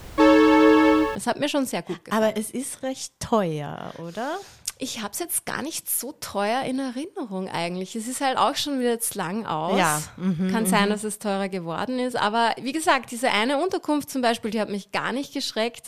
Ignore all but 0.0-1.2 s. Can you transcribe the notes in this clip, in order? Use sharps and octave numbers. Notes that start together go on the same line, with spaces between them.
D#4 A4 C#5